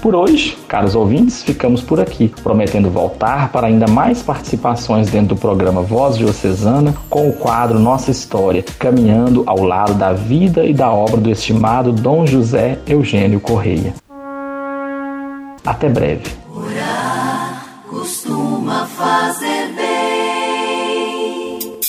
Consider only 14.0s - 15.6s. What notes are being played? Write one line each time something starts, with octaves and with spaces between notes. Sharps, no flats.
C#4